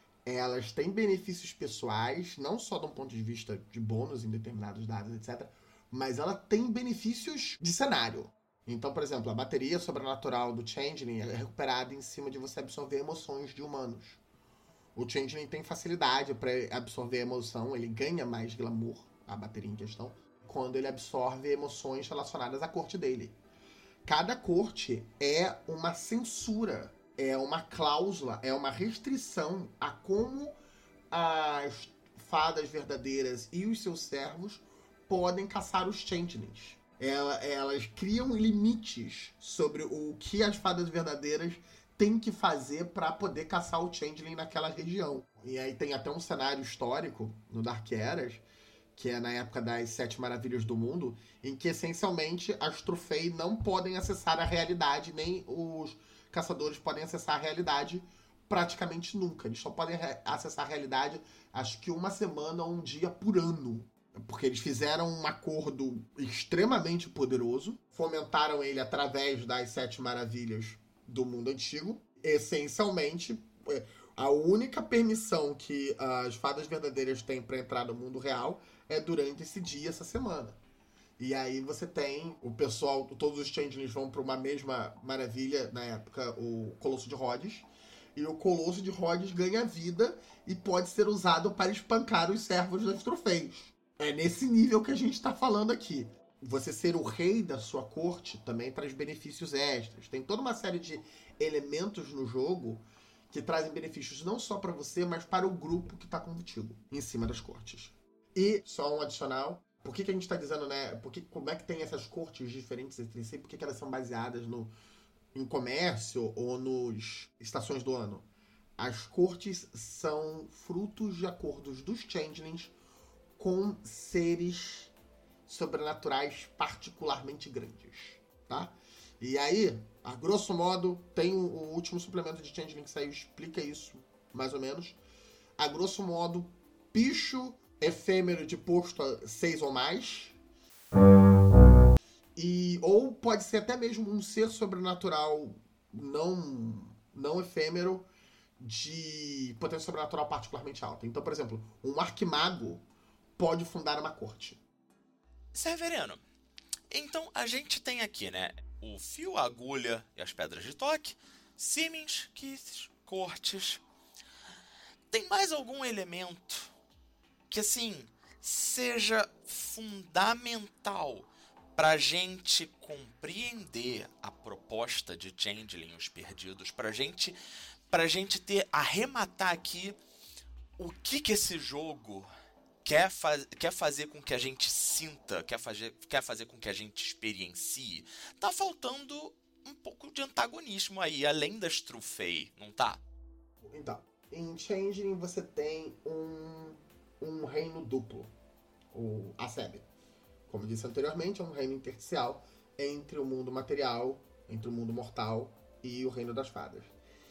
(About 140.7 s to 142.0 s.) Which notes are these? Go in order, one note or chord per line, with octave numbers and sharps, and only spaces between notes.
G2
B1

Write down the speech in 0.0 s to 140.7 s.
Elas têm benefícios pessoais, não só de um ponto de vista de bônus em determinados dados, etc. Mas ela tem benefícios de cenário. Então, por exemplo, a bateria sobrenatural do Changeling é recuperada em cima de você absorver emoções de humanos. O Changeling tem facilidade para absorver emoção, ele ganha mais glamour, a bateria em questão, quando ele absorve emoções relacionadas à corte dele. Cada corte é uma censura, é uma cláusula, é uma restrição a como as fadas verdadeiras e os seus servos podem caçar os changelings. Elas criam limites sobre o que as fadas verdadeiras têm que fazer para poder caçar o changeling naquela região. E aí tem até um cenário histórico no Dark Eras que é na época das Sete Maravilhas do Mundo, em que essencialmente as Trufei não podem acessar a realidade, nem os caçadores podem acessar a realidade praticamente nunca. Eles só podem acessar a realidade acho que uma semana ou um dia por ano. Porque eles fizeram um acordo extremamente poderoso, fomentaram ele através das Sete Maravilhas do mundo antigo. Essencialmente, é, a única permissão que as fadas verdadeiras têm para entrar no mundo real é durante esse dia, essa semana. E aí você tem o pessoal, todos os changelings vão para uma mesma maravilha, na época, o Colosso de Rhodes. E o Colosso de Rhodes ganha vida e pode ser usado para espancar os servos das troféus. É nesse nível que a gente está falando aqui. Você ser o rei da sua corte também traz benefícios extras. Tem toda uma série de elementos no jogo que trazem benefícios não só para você, mas para o grupo que está contigo, em cima das cortes. E só um adicional. Por que, que a gente está dizendo, né? Porque, como é que tem essas cortes diferentes entre si? Por que, que elas são baseadas no, em comércio ou nos estações do ano? As cortes são frutos de acordos dos changelings com seres sobrenaturais particularmente grandes, tá? E aí, a grosso modo, tem o, último suplemento de Changeling que saiu, explica isso, mais ou menos. A grosso modo, bicho efêmero de posto 6 ou mais,